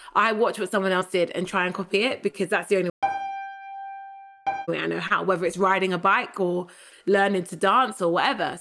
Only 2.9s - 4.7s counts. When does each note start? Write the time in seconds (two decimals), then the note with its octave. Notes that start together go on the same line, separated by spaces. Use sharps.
3.03 G5
4.47 G5